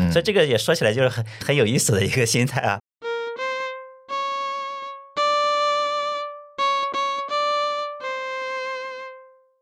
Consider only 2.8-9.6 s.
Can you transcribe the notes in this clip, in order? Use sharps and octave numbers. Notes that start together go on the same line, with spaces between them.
A#4
C5
C#5
D5
C#5
C#5
D5
C5